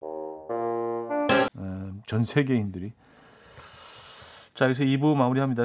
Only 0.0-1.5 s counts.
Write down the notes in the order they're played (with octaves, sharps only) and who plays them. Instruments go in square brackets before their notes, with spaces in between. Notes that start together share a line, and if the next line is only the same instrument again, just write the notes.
[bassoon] D#2
A#2
D4
[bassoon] C3 [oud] C4 C#4 G4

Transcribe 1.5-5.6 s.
예, 전 세계인들이. 자, 여기서 2부 마무리합니다.